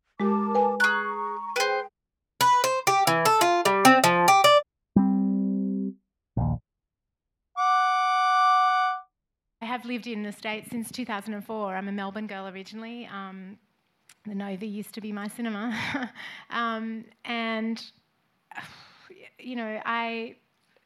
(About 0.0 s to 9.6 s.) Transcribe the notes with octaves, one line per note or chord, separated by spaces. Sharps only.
G#3 G4 A#4 A5 D6
B4 G#5
G#4 A#5 C#6 F#6
G#4 B4 C5 G5
B4
C5
G4
E3
A4
F4
G3
C4
F3
G4
D5
G3 C4
A#1 D#2
F#5 D6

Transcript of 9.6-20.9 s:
have lived in the States since 2004. I'm a Melbourne girl originally. Um, the Nova used to be my cinema. um, and, you know, I,